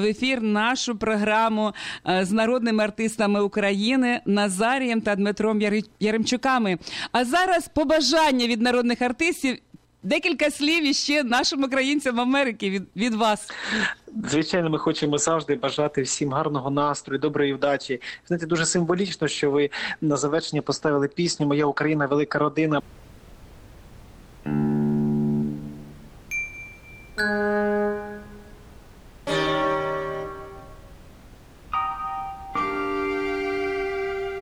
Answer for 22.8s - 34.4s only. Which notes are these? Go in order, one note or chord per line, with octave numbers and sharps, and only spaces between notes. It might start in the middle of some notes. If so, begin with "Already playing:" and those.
D2
D7
G#3 F#6 G#6
D#3 G3 C#4
G5 A#5 D#6
D4 G4 A#4 F5 D6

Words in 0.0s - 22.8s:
ефір наш нашу програму е, з народними артистами України Назарієм та Дмитром Яремчуками. А зараз побажання від народних артистів. Декілька слів іще нашим українцям Америки від від вас. Звичайно, ми хочемо завжди бажати всім гарного настрою, доброї вдачі. Знаєте, дуже символічно, що ви на завершення поставили пісню Моя Україна велика родина.